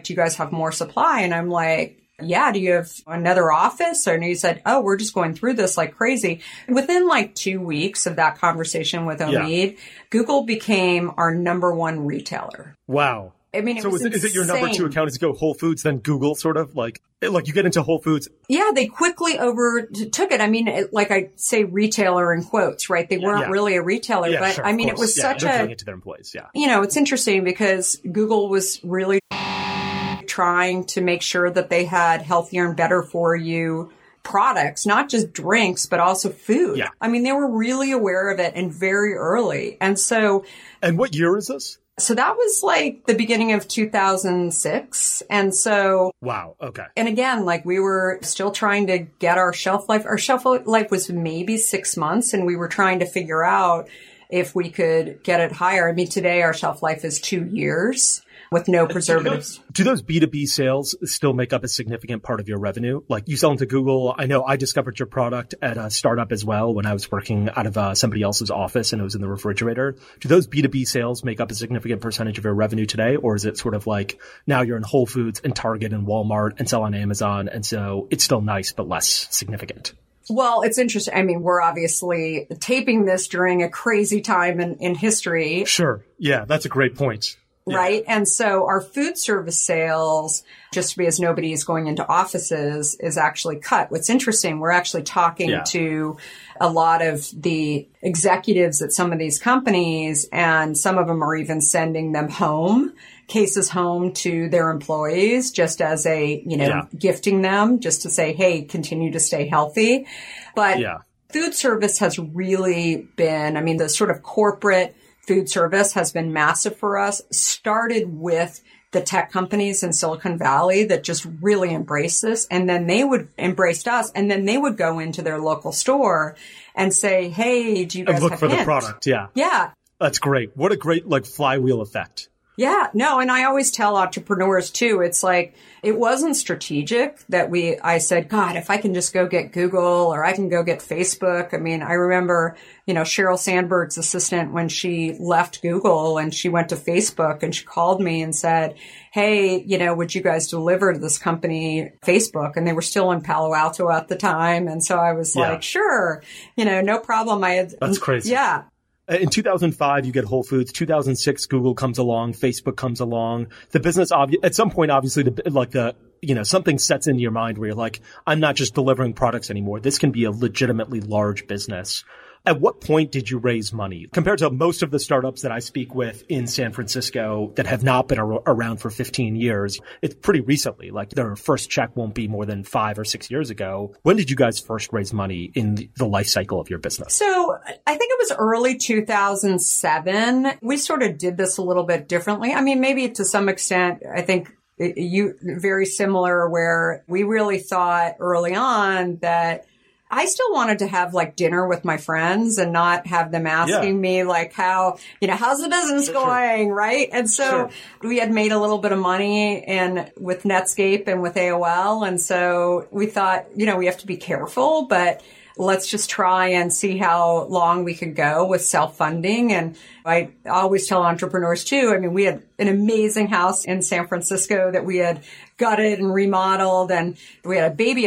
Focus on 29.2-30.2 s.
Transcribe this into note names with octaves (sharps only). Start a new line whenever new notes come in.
F#2 G3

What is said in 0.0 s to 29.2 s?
do you guys have more supply? And I'm like, yeah, do you have another office? And he said, oh, we're just going through this like crazy. Within like two weeks of that conversation with Omid, yeah. Google became our number one retailer. Wow. I mean, so is it, is it your number two account? Is it go Whole Foods, then Google, sort of like eh, like you get into Whole Foods? Yeah, they quickly overtook it. I mean, it, like I say, retailer in quotes, right? They weren't yeah. really a retailer, yeah, but sure, I mean, it was yeah, such a it to their employees. Yeah, you know, it's interesting because Google was really